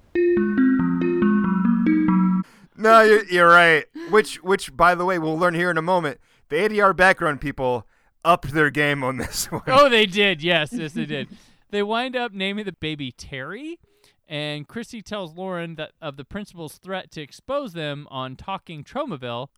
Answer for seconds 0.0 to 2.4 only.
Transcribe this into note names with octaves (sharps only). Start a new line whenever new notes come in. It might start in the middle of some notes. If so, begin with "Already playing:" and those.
F4
G#3
C4
F3
F4
G#3
F#3
A#3
D#4
F#3